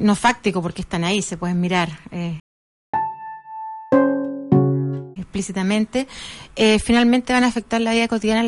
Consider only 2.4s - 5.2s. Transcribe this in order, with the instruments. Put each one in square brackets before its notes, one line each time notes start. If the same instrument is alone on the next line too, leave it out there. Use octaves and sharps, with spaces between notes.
[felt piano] A5
[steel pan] C#4 C5
[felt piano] C#3 [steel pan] F#4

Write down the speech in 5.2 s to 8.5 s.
explícitamente, eh, finalmente van a afectar la vida cotidiana de